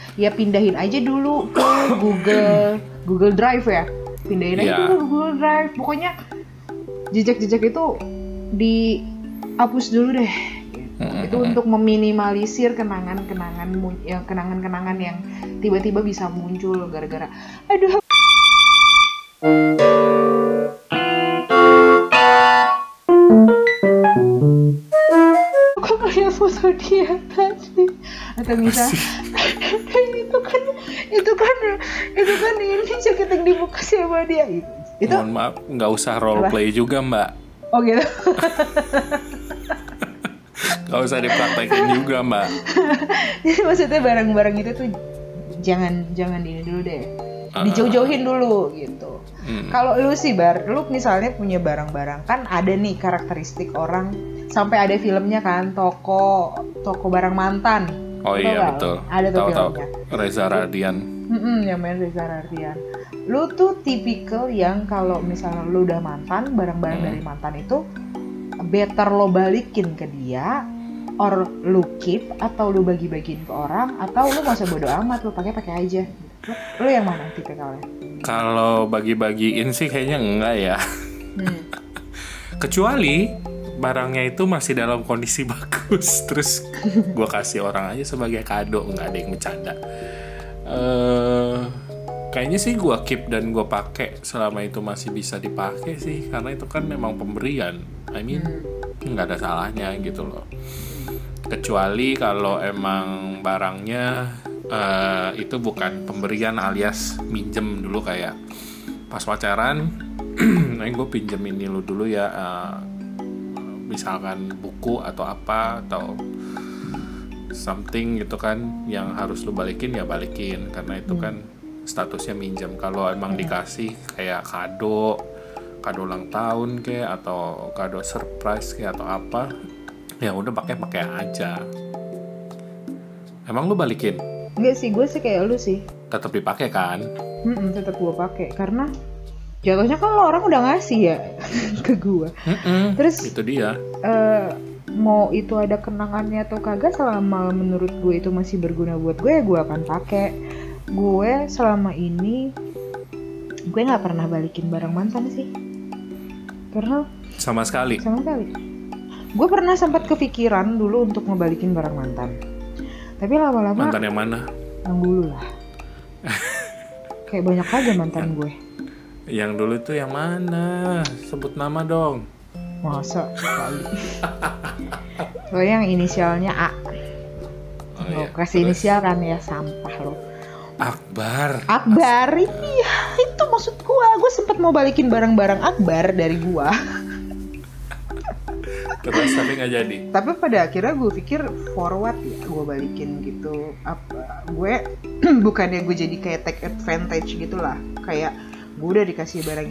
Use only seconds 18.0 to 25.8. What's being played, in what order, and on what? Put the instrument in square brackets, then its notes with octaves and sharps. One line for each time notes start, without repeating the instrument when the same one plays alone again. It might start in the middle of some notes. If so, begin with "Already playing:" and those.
[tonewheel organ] D6
[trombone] D#3 [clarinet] F5
[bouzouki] D3 B4 C#5 [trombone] A#3 [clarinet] G4
[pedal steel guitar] E3 B3 F4
[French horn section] F3 F4 A4 [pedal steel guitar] C4 [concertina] F5 [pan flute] C#6
[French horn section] B3 [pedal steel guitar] D#5 F5 F#5 [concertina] A5 B5 [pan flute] C#6
[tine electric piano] F4
A3
A#4
B6
G3
G#5
B2
D3
[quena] D#5
E4
F5
C#5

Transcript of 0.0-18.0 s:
ya pindahin aja dulu ke Google Google Drive ya. Pindahin aja Iya. dulu ke Google Drive. Pokoknya jejak-jejak itu dihapus dulu deh. Gitu itu untuk meminimalisir kenangan-kenangan yang kenangan-kenangan yang tiba-tiba bisa muncul gara-gara aduh